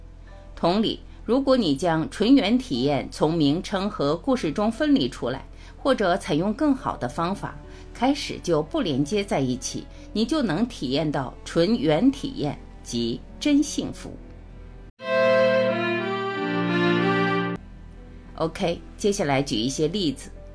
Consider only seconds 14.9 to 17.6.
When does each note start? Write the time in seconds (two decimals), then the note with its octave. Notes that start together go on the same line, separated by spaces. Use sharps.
15.03 A#2 G3 A#3 E4 C5 E5
15.69 F4
16.01 G4
16.35 A#2 F3 A#3 D4
16.67 F4
17.01 G4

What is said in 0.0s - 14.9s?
同理，如果你将纯原体验从名称和故事中分离出来，或者采用更好的方法，开始就不连接在一起，你就能体验到纯原体验即真幸福。